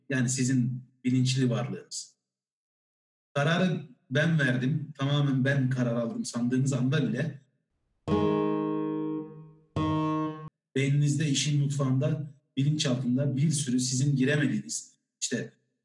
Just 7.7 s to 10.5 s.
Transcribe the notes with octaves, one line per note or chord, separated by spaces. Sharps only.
D#3 G#3
D#3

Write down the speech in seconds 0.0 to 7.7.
Yani sizin bilinçli varlığınız. Kararı ben verdim, tamamen ben karar aldım sandığınız anda bile